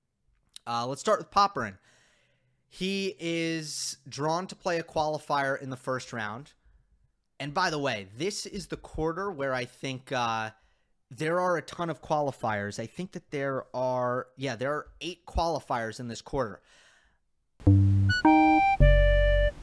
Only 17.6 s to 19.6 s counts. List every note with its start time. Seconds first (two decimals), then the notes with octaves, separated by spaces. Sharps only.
17.67 G2
18.09 F#6
18.25 D#4 G5
18.80 F#1 D5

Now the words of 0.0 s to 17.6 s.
Uh, let's start with Popyrin. He is drawn to play a qualifier in the first round. And by the way, this is the quarter where I think uh, there are a ton of qualifiers. I think that there are, yeah, there are eight qualifiers in this quarter.